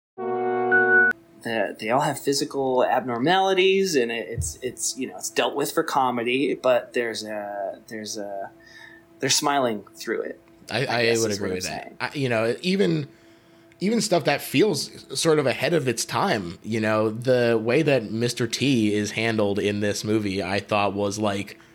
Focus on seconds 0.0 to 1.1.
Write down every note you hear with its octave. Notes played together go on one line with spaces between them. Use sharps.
B2 A#3 F#4
F#6